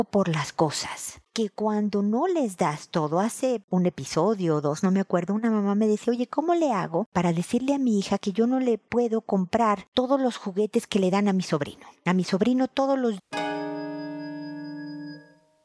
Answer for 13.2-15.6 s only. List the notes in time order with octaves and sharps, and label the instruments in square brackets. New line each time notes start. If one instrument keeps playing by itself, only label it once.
[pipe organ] D#3 F3 G#6 [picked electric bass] D4 [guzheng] D#4 D5 [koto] G#4 F#5